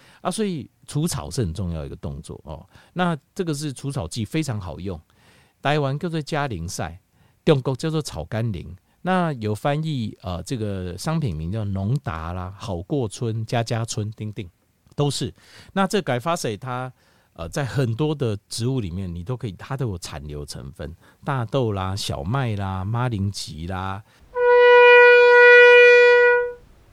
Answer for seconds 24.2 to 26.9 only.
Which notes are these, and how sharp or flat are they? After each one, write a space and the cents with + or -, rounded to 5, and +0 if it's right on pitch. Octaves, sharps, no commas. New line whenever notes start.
B4 -25